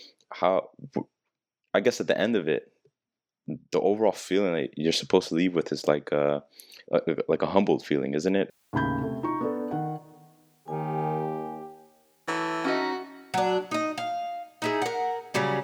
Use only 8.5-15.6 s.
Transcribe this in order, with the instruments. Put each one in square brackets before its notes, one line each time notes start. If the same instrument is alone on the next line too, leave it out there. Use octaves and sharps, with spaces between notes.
[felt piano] D#2 A2 C#3 B5 G6
C3 A3
D#4 F4 C#6
B3 D4 A4
D#3 F#5
[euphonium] D#2 [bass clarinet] D#3 [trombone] G4 [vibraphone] G#5
[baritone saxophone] E3 [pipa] F#3 A3
[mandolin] C#4 D#4 [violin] F#4
[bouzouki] F#3 D4
D#4 D#5
F5
D#4 E4 G#4
A#4 F#5
C#3 F#3 G3 C#4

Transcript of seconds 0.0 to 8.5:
how I guess at the end of it, the overall feeling that you're supposed to leave with is like a, like a humbled feeling, isn't it?